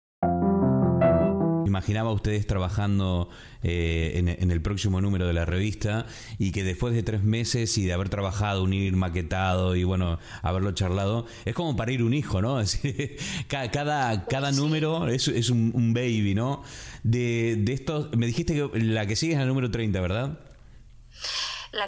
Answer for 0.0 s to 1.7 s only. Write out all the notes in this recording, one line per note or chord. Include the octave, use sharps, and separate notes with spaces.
F2 F5
G3
C3
F2
E2 E5
G3
E3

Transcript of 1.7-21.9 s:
imaginaba a ustedes trabajando eh, en, en el próximo número de la revista y que después de tres meses y de haber trabajado, unir, maquetado y bueno, haberlo charlado, es como parir un hijo, ¿no? Es decir, cada, cada, cada número es, es un, un baby, ¿no? De, de estos, me dijiste que la que sigue es la número 30, ¿verdad? La